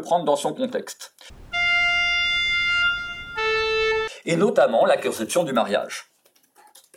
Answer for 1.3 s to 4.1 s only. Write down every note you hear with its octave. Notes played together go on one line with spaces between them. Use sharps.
F5
A4